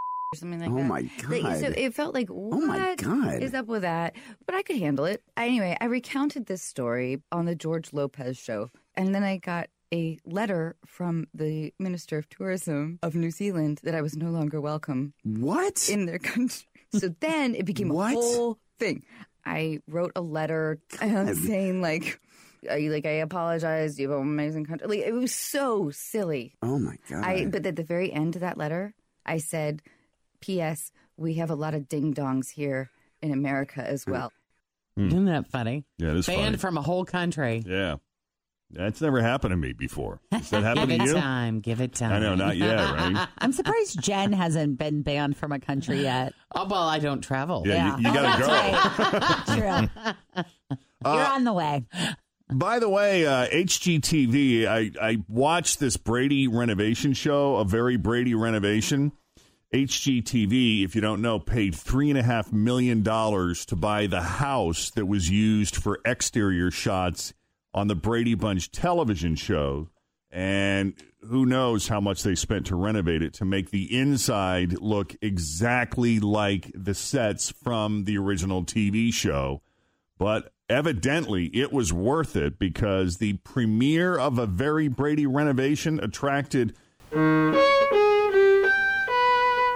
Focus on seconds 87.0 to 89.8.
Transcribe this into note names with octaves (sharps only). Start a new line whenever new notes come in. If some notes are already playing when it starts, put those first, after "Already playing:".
D#3
C#5
G#4
G4
G5
B4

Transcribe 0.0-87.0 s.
or something like Oh, that. Oh my Like, God. So it felt like, what Oh, my God. is up with that? But I could handle it. Anyway, I recounted this story on the George Lopez show. And then I got a letter from the Minister of Tourism of New Zealand that I was no longer welcome. What? In their country. So then it became What? a whole thing. I wrote a letter saying, like, I, like I apologize. You have an amazing country. Like it was so silly. Oh my god! I but at the very end of that letter, I said, "P.S. We have a lot of ding dongs here in America as hmm. well." Isn't that funny? Yeah, it is Banned funny. from a whole country. Yeah. That's never happened to me before. Does that happen Give to it you? time. Give it time. I know, not yet, right? I'm surprised Jen hasn't been banned from a country yet. Oh, well, I don't travel. Yeah, you, you got to go. True. You're on the way. By the way, uh, HGTV, I, I watched this Brady renovation show, a very Brady renovation. HGTV, if you don't know, paid $3.5 million to buy the house that was used for exterior shots on the Brady Bunch television show. And who knows how much they spent to renovate it to make the inside look exactly like the sets from the original TV show. But evidently, it was worth it because the premiere of a very Brady renovation attracted